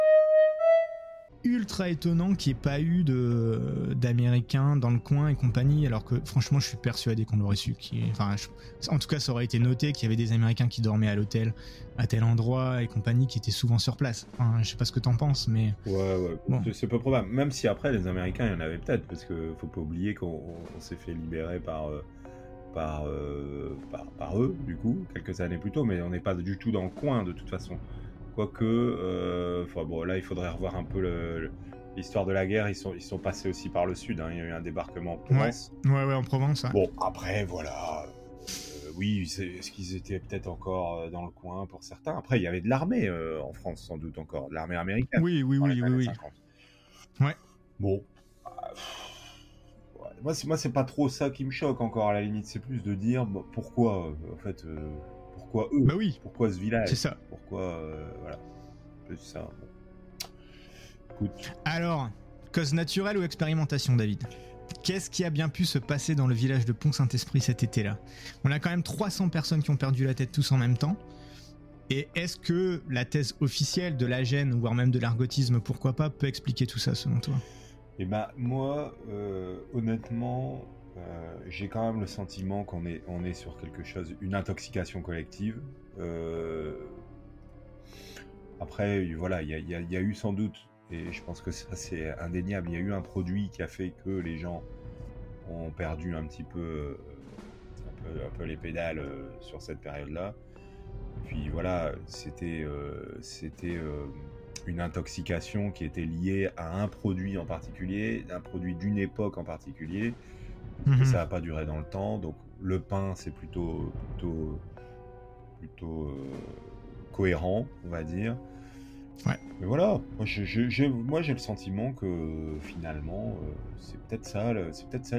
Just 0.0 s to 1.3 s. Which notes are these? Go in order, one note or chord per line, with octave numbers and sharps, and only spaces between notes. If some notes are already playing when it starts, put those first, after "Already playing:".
Already playing: D#5
E5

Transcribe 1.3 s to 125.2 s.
ultra étonnant qu'il n'y ait pas eu de d'américains dans le coin et compagnie alors que franchement je suis persuadé qu'on l'aurait su qui enfin je- en tout cas ça aurait été noté qu'il y avait des américains qui dormaient à l'hôtel à tel endroit et compagnie qui étaient souvent sur place enfin, je sais pas ce que t'en penses mais Ouais, ouais, Bon. c'est- peu probable. Même si après, les Américains, il y en avait peut-être, parce que faut pas oublier qu'on on s'est fait libérer par, euh, par, euh, par, par eux, du coup, quelques années plus tôt, mais on n'est pas du tout dans le coin, de toute façon. Quoique, euh, enfin, bon, là, il faudrait revoir un peu le- le- l'histoire de la guerre. Ils sont, ils sont passés aussi par le sud, hein. il y a eu un débarquement en Provence. ouais ouais en Provence ouais. Bon, après, voilà. Euh, oui, est-ce qu'ils étaient peut-être encore euh, dans le coin pour certains? Après, il y avait de l'armée euh, en France, sans doute encore, de l'armée américaine oui oui oui oui oui 50. Ouais. Bon. Ouais. Moi, c'est, pas trop ça qui me choque encore, à la limite. C'est plus de dire bah, pourquoi, en fait, pourquoi eux bah oui Pourquoi ce village c'est ça Pourquoi, euh, voilà. Plus ça. bon. Écoute, Alors, cause naturelle ou expérimentation, David? Qu'est-ce qui a bien pu se passer dans le village de Pont-Saint-Esprit cet été-là? On a quand même 300 personnes qui ont perdu la tête tous en même temps. Et est-ce que la thèse officielle de la gêne, voire même de l'argotisme, pourquoi pas, peut expliquer tout ça selon toi? Et ben moi, euh, honnêtement, euh, j'ai quand même le sentiment qu'on est, on est sur quelque chose, une intoxication collective. Euh, Après, voilà, il y a, eu sans doute, et je pense que ça c'est indéniable, il y a eu un produit qui a fait que les gens ont perdu un petit peu, euh, un peu, les pédales sur cette période-là. Puis voilà, c'était c'était une intoxication qui était liée à un produit en particulier, un produit d'une époque en particulier. Et Mhm. ça n'a pas duré dans le temps. Donc le pain, c'est plutôt, plutôt, plutôt euh, cohérent, on va dire. Ouais. Mais voilà, moi j'ai le sentiment que finalement, euh, c'est peut-être ça, c'est peut-être ça